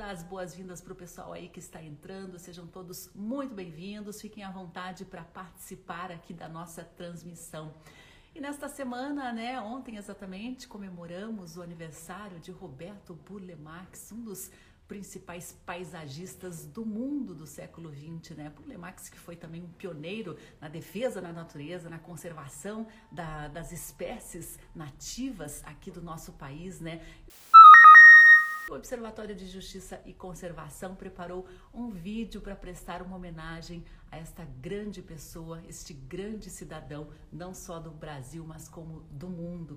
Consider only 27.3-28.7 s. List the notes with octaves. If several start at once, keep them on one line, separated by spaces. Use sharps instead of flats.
E6
D#6
A#6
D#6
A#6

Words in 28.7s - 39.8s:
o Observatório de Justiça e Conservação preparou um vídeo para prestar uma homenagem a esta grande pessoa, este grande cidadão, não só do Brasil, mas como do mundo.